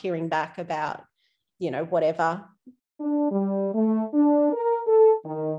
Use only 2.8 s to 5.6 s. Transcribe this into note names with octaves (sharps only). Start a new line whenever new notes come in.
D4
G3
A3
D4
A#4
A4
D#3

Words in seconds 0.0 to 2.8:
hearing back about, you know, whatever.